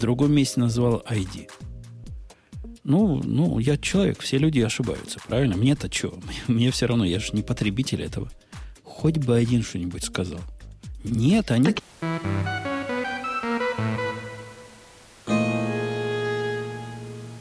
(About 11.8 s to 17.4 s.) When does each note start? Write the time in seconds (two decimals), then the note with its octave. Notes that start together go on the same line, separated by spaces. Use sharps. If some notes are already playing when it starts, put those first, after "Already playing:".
12.02 E3
12.24 G2
12.46 F#5
12.65 C#4
12.89 B3
13.04 G5
13.24 E6
13.43 A#3
13.60 B4
13.78 A2
13.98 B4
15.27 A#2 E3 A3 D#4 C5 D#5
15.66 G#4